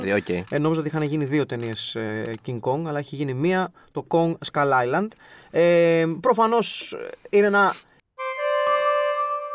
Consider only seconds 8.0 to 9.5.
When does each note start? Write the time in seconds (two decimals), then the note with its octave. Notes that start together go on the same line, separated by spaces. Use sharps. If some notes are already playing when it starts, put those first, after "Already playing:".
8.19 C5 C6 D6
8.38 C5 D5
8.67 D6